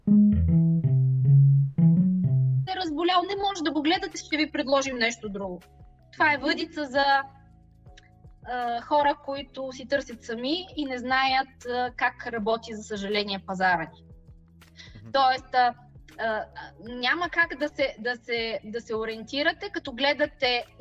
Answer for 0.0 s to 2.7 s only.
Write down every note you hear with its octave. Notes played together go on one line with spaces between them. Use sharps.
G#3
E2
E3
C3
C#3
E3
F#3
C3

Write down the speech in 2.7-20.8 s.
е разболял. Не може да го гледате, ще ви предложим нещо друго. Това е въдица за а, хора, които си търсят сами и не знаят а, как работи, за съжаление, пазара ни. Тоест, а, а, няма как да се, да, се, да се ориентирате, като гледате.